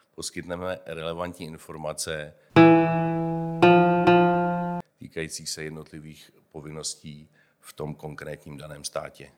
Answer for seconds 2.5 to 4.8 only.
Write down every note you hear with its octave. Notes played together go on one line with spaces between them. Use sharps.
E3
F3
F3